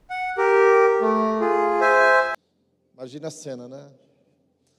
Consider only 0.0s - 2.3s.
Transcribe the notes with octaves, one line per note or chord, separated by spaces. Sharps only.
F#5
G4 A#4
A3
F4 G#4
C5 E5 G#5